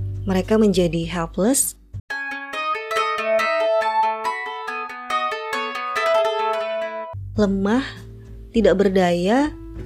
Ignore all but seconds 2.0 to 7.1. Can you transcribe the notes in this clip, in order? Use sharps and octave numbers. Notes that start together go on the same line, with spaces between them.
C#4 G#5
C#4
D#4 D#5
A4
E5
A3 D#5
A3
D#4 E5
A4
A3 A5
A3
F#4 B5
A4
B3 G#5
B3
F#4 D#5
A4
B3 C#5
B3
E4 A4
B4
A4
G#4
A4
A3
B4
A3
E4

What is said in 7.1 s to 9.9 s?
lemah, tidak berdaya,